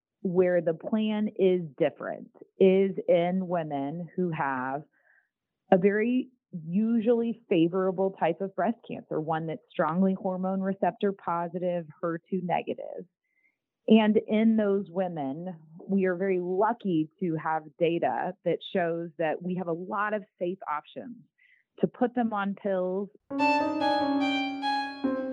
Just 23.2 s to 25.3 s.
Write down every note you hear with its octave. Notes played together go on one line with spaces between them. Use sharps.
C#4
D4 A5
D#4
D4 G#5
C#4
G5
G#5
C4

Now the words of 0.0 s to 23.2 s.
where the plan is different is in women who have a very usually favorable type of breast cancer, one that's strongly hormone receptor positive, HER2 negative. And in those women, we are very lucky to have data that shows that we have a lot of safe options to put them on pills.